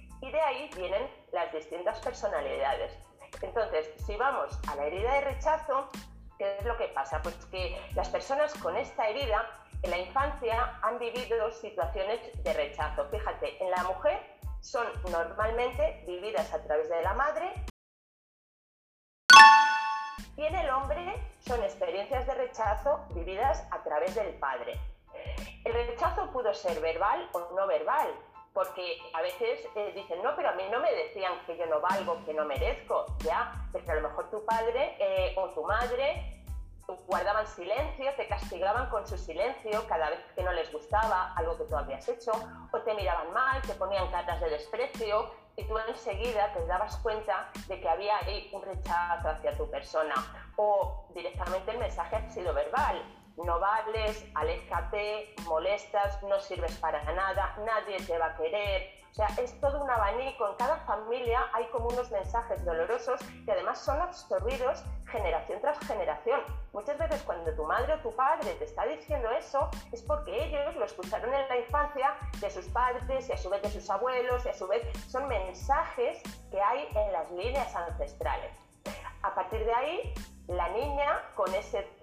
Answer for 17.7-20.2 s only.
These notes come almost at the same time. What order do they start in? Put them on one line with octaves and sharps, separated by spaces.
F#6 C#6 A5 A6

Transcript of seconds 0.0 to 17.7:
Y de ahí vienen las distintas personalidades. Entonces, si vamos a la herida de rechazo, ¿qué es lo que pasa? Pues que las personas con esta herida en la infancia han vivido situaciones de rechazo. Fíjate, en la mujer son normalmente vividas a través de la madre